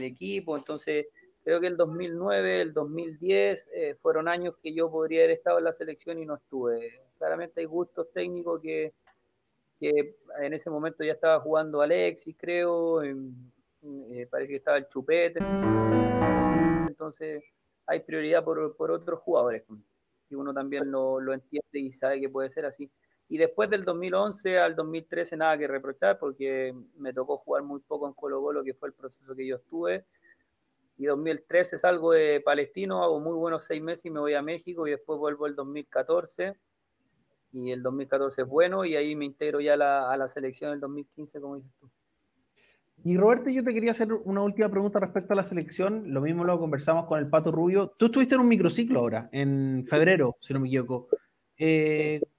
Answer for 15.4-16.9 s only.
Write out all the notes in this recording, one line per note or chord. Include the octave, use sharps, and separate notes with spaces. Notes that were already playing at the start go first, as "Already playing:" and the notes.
Already playing: G3
A2
B3
B1
E3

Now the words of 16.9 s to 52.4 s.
entonces hay prioridad por otros jugadores y uno también lo, lo, entiende y sabe que puede ser así. Y después del 2011 al 2013 nada que reprochar porque me tocó jugar muy poco en Colo Colo, que fue el proceso que yo estuve. Y 2013 salgo de Palestino, hago muy buenos seis meses y me voy a México y después vuelvo el 2014. Y el 2014 es bueno y ahí me integro ya la, a la selección del 2015, como dices tú. Y Roberto, yo te quería hacer una última pregunta respecto a la selección. Lo mismo lo conversamos con el Pato Rubio. Tú estuviste en un microciclo ahora, en febrero, si no me equivoco. Eh,